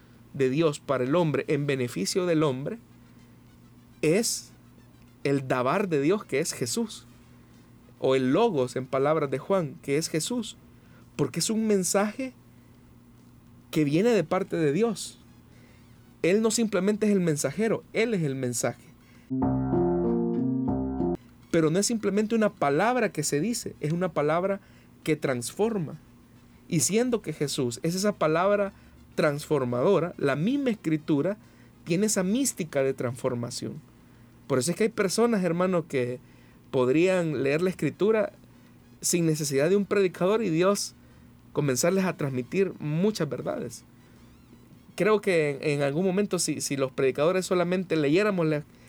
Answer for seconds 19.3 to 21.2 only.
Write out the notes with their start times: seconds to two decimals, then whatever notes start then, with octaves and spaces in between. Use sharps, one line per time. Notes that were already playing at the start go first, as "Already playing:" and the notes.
Already playing: C3
19.42 C2
19.73 F3
20.04 A#3
20.37 C3
20.68 C2
21.00 F3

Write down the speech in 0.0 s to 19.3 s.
de Dios para el hombre en beneficio del hombre es el dabar de Dios que es Jesús. O el logos en palabras de Juan que es Jesús. Porque es un mensaje que viene de parte de Dios. Él no simplemente es el mensajero, Él es el mensaje.